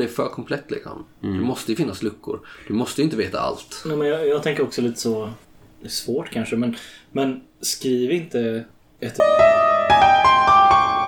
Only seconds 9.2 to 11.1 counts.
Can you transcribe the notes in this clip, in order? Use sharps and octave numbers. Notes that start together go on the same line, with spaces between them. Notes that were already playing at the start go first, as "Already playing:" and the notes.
Already playing: D5 D#5
E5
G#5
G5
C6
D6
C#6